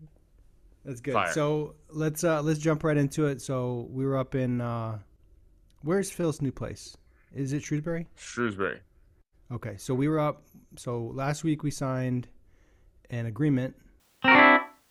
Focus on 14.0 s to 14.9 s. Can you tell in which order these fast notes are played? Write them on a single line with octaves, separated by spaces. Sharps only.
C4 A#4 F#4 D4 E4